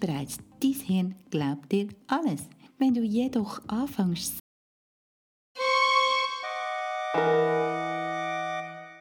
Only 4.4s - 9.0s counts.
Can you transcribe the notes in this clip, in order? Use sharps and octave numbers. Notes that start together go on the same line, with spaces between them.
C5 C#6
D#5 F#5 D6
E3 A#4